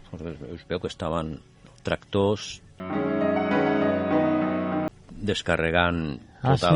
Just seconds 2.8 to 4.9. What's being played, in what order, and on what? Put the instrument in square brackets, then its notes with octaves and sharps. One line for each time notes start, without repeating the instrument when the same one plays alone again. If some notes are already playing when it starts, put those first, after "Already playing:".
Already playing: [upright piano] F#2
D#3 G#3 C#4
F#2 D#5
F#5
D#3 G#3 C#4 B4
F#5
F#2 D#5
D#3 B3 D#4
F#2
D#3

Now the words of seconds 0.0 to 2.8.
Es, veu que estaven tractors